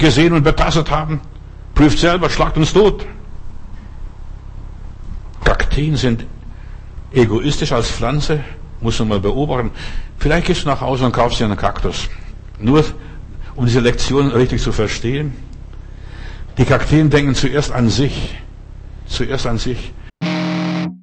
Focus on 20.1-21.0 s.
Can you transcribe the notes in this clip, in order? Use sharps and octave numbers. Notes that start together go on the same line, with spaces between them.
F2 D#4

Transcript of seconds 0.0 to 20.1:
gesehen und betastet haben. Prüft selber, schlagt uns tot. Kakteen sind egoistisch als Pflanze, muss man mal beobachten. Vielleicht gehst du nach Hause und kaufst dir einen Kaktus. Nur um diese Lektion richtig zu verstehen. Die Kakteen denken zuerst an sich. Zuerst an sich.